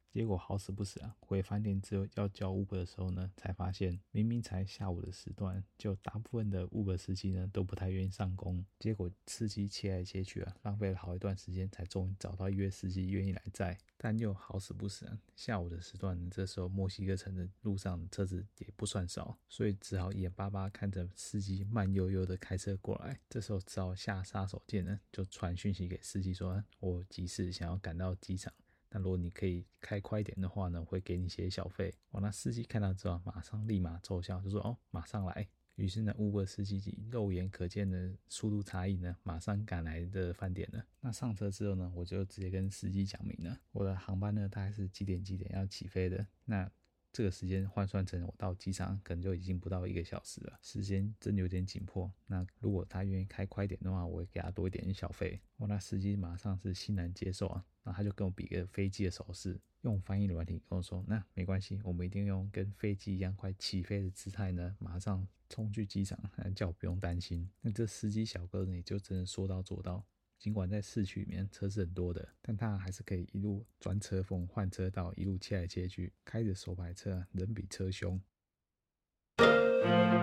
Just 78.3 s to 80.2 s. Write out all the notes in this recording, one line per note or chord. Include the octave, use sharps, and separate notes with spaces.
A#3 C5 D#5 F5
A2 F3